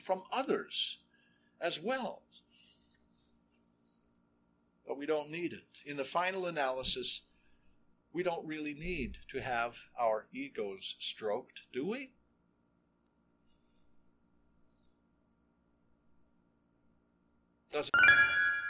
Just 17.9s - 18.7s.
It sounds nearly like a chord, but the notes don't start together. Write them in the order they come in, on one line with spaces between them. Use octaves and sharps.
F6 F#6 D7 G#6